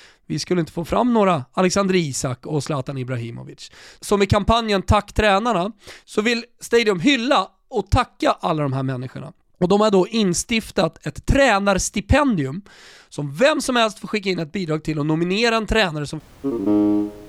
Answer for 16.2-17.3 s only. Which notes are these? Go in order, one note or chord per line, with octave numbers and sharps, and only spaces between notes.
C#3
A#2
G2
G#2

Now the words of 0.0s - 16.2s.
Vi skulle inte få fram några Alexander Isak och Zlatan Ibrahimovic. Så med kampanjen Tack tränarna så vill Stadium hylla och tacka alla de här människorna. Och de har då instiftat ett tränarstipendium som vem som helst får skicka in ett bidrag till och nominera en tränare som